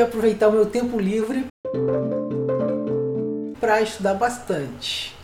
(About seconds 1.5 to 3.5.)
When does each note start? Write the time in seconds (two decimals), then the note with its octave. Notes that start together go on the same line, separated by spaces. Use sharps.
1.65 C5
1.73 C3 A4
1.88 C5
1.93 D5
2.02 A3 D4
2.11 C5
2.30 C3 A4
2.49 C5
2.59 A3 D4 D5
2.68 C5
2.87 C3 A4
3.15 A3 D4